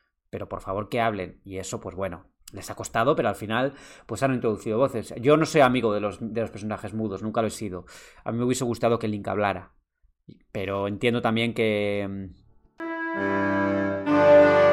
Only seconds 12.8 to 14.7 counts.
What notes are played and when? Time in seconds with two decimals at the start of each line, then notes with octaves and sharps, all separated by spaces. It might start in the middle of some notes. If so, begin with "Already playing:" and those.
Already playing: E4
13.16 G2 E3 G3
14.06 G2 D3 F3 D4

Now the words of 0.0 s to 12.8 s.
Pero por favor que hablen. Y eso, pues bueno, les ha costado, pero al final, pues han introducido voces. Yo no soy amigo de los, de los personajes mudos, nunca lo he sido. A mí me hubiese gustado que Link hablara. Pero entiendo también que